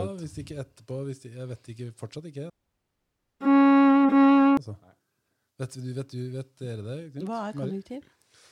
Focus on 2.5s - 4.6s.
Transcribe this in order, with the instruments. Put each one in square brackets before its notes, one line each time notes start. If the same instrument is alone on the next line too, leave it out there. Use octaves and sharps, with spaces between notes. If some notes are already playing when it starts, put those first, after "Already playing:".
[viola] C#4
C#4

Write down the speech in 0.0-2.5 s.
ut. Visste ikke etterpå. Visste, jeg vet ikke, fortsatt ikke.